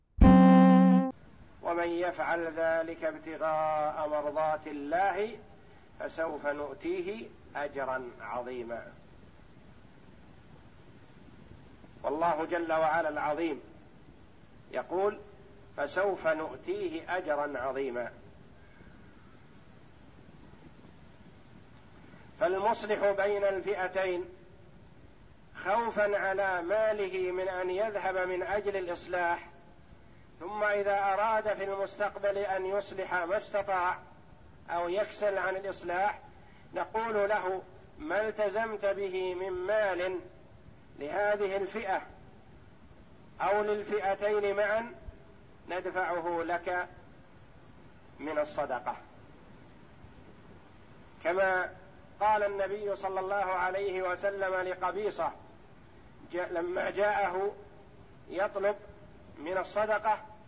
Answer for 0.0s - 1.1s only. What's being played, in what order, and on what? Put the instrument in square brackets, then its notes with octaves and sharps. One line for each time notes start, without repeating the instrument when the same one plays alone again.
[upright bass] F#3 C#4 [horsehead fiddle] C4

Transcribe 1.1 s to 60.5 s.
ومن يفعل ذلك ابتغاء مرضات الله فسوف نؤتيه أجرا عظيما. والله جل وعلا العظيم يقول فسوف نؤتيه أجرا عظيما. فالمصلح بين الفئتين خوفا على ماله من أن يذهب من أجل الإصلاح ثم إذا أراد في المستقبل أن يصلح ما استطاع أو يكسل عن الإصلاح نقول له ما التزمت به من مال لهذه الفئة أو للفئتين معا؟ ندفعه لك من الصدقة. كما قال النبي صلى الله عليه وسلم لقبيصة لما جاءه يطلب من الصدقة